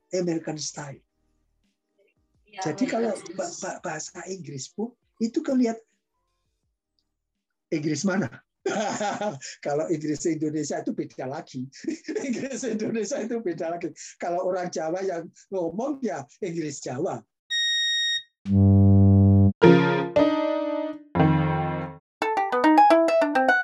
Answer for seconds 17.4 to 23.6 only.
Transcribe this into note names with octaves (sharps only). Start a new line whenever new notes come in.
A#6
G2
C#3 F3 A#4 F6
D4 D#4
F2 D#3
A4
G4
B3
D#4
G#5
E4
E5
D4
C4
F#5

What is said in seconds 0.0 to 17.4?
American style. Ya, Jadi kalau bahasa Inggris pun itu kan lihat Inggris mana? Kalau Inggris Indonesia itu beda lagi. Inggris Indonesia itu beda lagi. Kalau orang Jawa yang ngomong ya Inggris Jawa,